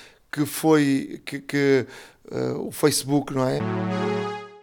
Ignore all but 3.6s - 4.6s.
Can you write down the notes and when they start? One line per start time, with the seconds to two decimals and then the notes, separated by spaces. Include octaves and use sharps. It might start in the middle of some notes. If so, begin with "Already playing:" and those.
Already playing: A2 F#3
3.89 G#4